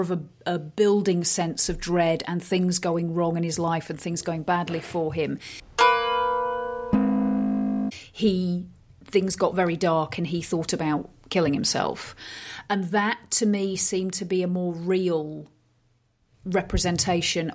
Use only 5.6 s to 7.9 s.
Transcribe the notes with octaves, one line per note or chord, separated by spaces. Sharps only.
A#3 B4
G#3 C4